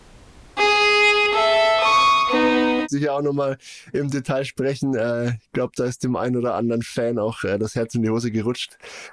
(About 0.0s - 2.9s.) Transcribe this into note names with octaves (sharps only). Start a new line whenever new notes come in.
G#4
A4 E5
C#6 D#6
B3 D#4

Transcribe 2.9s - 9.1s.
sicher auch nochmal im Detail sprechen. Äh, ich glaube, da ist dem einen oder anderen Fan auch äh, das Herz in die Hose gerutscht.